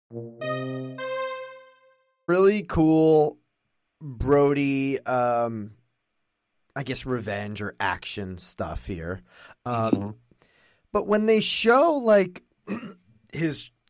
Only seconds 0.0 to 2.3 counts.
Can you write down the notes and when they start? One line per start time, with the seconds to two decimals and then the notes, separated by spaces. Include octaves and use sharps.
0.12 A#2
0.40 C3 D#5
0.98 C5